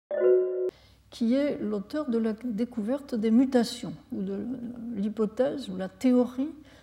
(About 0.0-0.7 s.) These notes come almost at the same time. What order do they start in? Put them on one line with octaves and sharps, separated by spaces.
D5 D#5 C5 F#4 B4